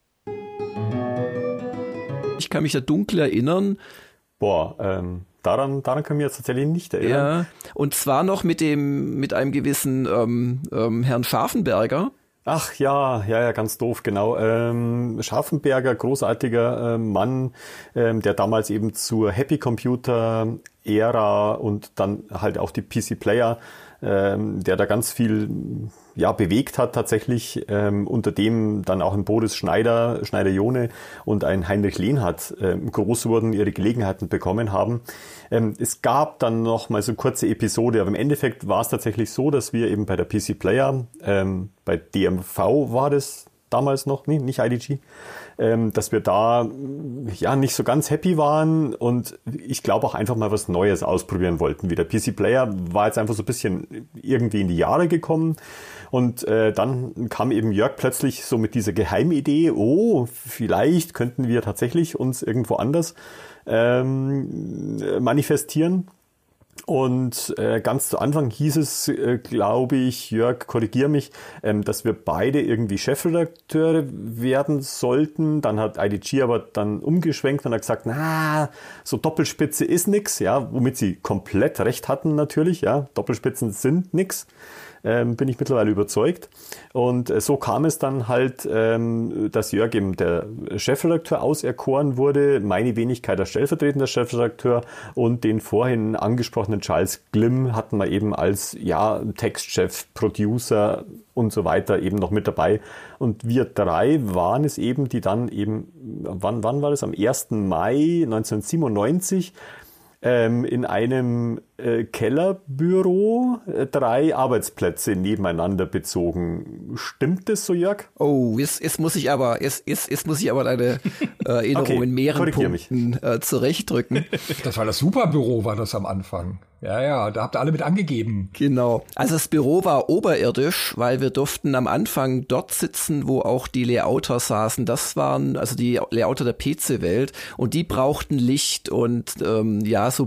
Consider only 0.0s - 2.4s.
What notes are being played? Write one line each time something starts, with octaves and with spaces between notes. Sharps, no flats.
G#4
G#4
A2
B2
E3
D5
B3
E4
B4
C#3
G#4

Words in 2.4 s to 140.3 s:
Ich kann mich da dunkel erinnern. Boah, ähm, daran, daran können wir jetzt tatsächlich nicht erinnern. Ja, und zwar noch mit dem, mit einem gewissen ähm, ähm, Herrn Scharfenberger. Ach ja, ja, ja, ganz doof, genau. Ähm, Scharfenberger, großartiger äh, Mann, ähm, der damals eben zur Happy Computer Ära und dann halt auch die PC Player ähm, der da ganz viel ja, bewegt hat tatsächlich, ähm, unter dem dann auch ein Boris Schneider, Schneider-Jone und ein Heinrich Lehnhardt ähm, groß wurden, ihre Gelegenheiten bekommen haben. Ähm, es gab dann noch mal so kurze Episode, aber im Endeffekt war es tatsächlich so, dass wir eben bei der PC Player, ähm, bei DMV war das damals noch, nee, nicht IDG, ähm, dass wir da ja nicht so ganz happy waren und ich glaube auch einfach mal was Neues ausprobieren wollten. Wie der PC Player war jetzt einfach so ein bisschen irgendwie in die Jahre gekommen und äh, dann kam eben Jörg plötzlich so mit dieser Geheimidee, oh, vielleicht könnten wir tatsächlich uns irgendwo anders ähm, manifestieren. Und äh, ganz zu Anfang hieß es, äh, glaube ich, Jörg, korrigier mich, ähm, dass wir beide irgendwie Chefredakteure werden sollten. Dann hat IDG aber dann umgeschwenkt und hat gesagt, na, so Doppelspitze ist nix, ja, womit sie komplett recht hatten natürlich, ja, Doppelspitzen sind nix ähm, bin ich mittlerweile überzeugt. Und äh, so kam es dann halt, ähm, dass Jörg eben der Chefredakteur auserkoren wurde, meine Wenigkeit als stellvertretender Chefredakteur und den vorhin angesprochenen Charles Glimm hatten wir eben als ja, Textchef, Producer und so weiter eben noch mit dabei. Und wir drei waren es eben, die dann eben, wann, wann war das? Am 1. Mai 1997 ähm, in einem äh, Kellerbüro äh, drei Arbeitsplätze nebeneinander bezogen. Stimmt das so, Jörg? Oh, jetzt, jetzt muss ich aber, jetzt, jetzt, jetzt muss ich aber deine äh, Erinnerung okay, in mehreren Punkten äh, zurechtdrücken. Das war das Superbüro, war das am Anfang. Ja, ja, da habt ihr alle mit angegeben. Genau. Also das Büro war oberirdisch, weil wir durften am Anfang dort sitzen, wo auch die Layouter saßen. Das waren also die Layouter der PC-Welt und die brauchten Licht und ähm, ja, so